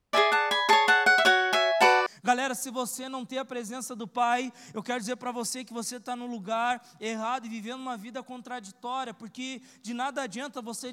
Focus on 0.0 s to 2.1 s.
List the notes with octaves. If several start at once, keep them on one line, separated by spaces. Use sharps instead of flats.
G#4 B4 D5 E5 G#5
F#5 A5
G#5 B5
G#4 C#5 A5 C#6
F#5 A5
F#5
E5
F#4 C#5 F#5
E5 G#5
F#4 B4 D5 F#5 A5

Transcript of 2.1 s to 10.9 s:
Galera, se você não tem a presença do Pai, eu quero dizer para você que você está no lugar errado e vivendo uma vida contraditória, porque de nada adianta você